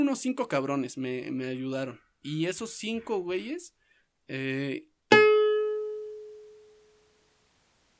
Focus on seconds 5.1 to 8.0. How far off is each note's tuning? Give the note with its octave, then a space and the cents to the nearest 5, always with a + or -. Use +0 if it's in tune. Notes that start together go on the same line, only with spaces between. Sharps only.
G#4 +45